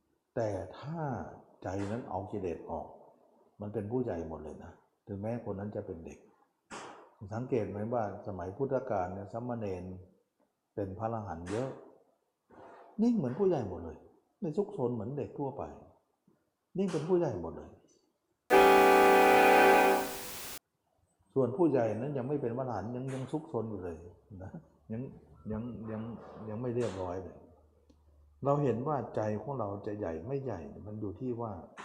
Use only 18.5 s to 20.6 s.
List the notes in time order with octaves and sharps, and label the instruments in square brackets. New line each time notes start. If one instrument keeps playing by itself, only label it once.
[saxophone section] G3 A3 B3 C#4 D#4 G4